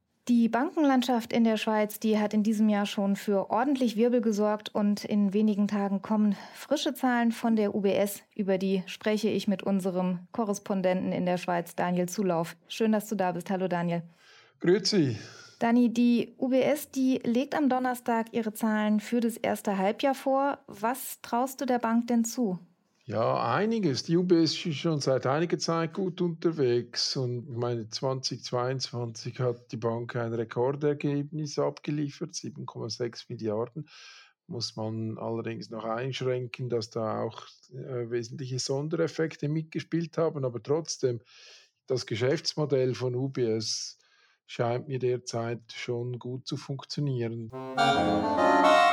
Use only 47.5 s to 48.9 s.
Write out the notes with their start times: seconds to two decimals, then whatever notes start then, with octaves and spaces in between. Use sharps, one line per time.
47.51 C3
47.78 C#3 A#3 F#5 G5 D6 F6
47.94 F2 G#2
48.22 A3 D4
48.37 F#3 C#4 D4 F4 D#5
48.63 D#5 F5 F#5 C6 C#6 E6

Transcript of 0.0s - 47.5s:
Die Bankenlandschaft in der Schweiz, die hat in diesem Jahr schon für ordentlich Wirbel gesorgt und in wenigen Tagen kommen frische Zahlen von der UBS. Über die spreche ich mit unserem Korrespondenten in der Schweiz, Daniel Zulauf. Schön, dass du da bist. Hallo Daniel. Grüezi. Dani, die UBS, die legt am Donnerstag ihre Zahlen für das erste Halbjahr vor. Was traust du der Bank denn zu? Ja, einiges. Die UBS ist schon seit einiger Zeit gut unterwegs und ich meine 2022 hat die Bank ein Rekordergebnis abgeliefert, 7,6 Milliarden. Muss man allerdings noch einschränken, dass da auch äh, wesentliche Sondereffekte mitgespielt haben, aber trotzdem das Geschäftsmodell von UBS scheint mir derzeit schon gut zu funktionieren.